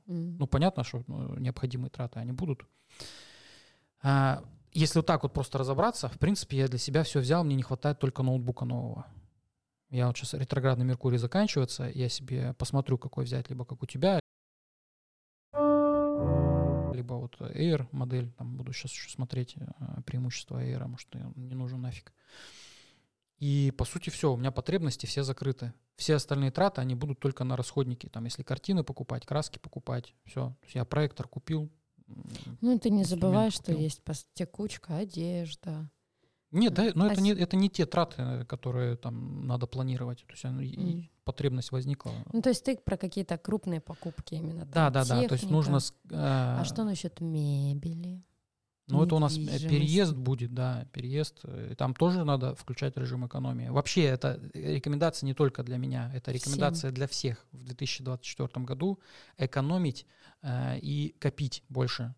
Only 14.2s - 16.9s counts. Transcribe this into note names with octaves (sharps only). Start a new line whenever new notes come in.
D4
E2 C#3